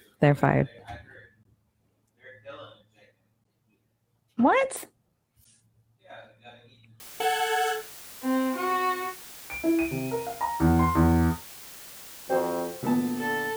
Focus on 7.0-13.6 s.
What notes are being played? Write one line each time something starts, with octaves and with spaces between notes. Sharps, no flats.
A4 F#5 F#6 G#6
C4
F#4
D7
E4
D#7
C3
A#4
F5
A#5
E2
C6
E2
F2 F#4 C5 G5
D2 A#2 B3 A5
D3 A4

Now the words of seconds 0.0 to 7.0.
they're fired. They, I heard they're killing the chicken. What? Yeah, they gotta eat the chicken.